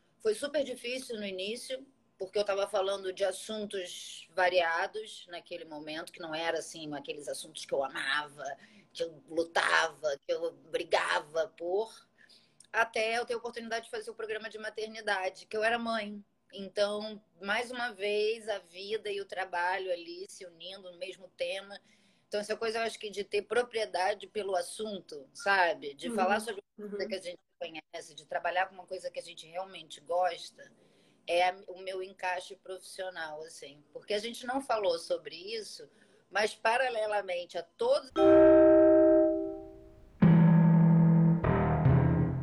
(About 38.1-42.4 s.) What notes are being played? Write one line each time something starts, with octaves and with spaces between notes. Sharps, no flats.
E4 G4 D#5 G5
E3 G3 G#3
D#1
E2 C3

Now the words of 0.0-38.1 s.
Foi super difícil no início, porque eu estava falando de assuntos variados naquele momento, que não era assim aqueles assuntos que eu amava, que eu lutava, que eu brigava por, até eu ter a oportunidade de fazer o programa de maternidade, que eu era mãe. Então, mais uma vez, a vida e o trabalho ali se unindo no mesmo tema. Então, essa coisa, eu acho que de ter propriedade pelo assunto, sabe? De uhum. falar sobre uma coisa uhum. que a gente conhece, de trabalhar com uma coisa que a gente realmente gosta, é o meu encaixe profissional, assim. Porque a gente não falou sobre isso, mas paralelamente a todos